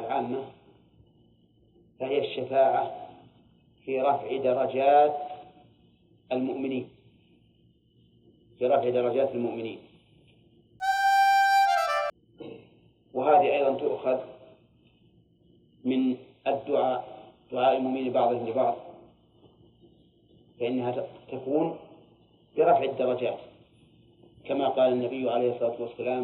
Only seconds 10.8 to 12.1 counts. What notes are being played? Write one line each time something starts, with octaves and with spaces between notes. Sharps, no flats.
G5
F5
E5
D5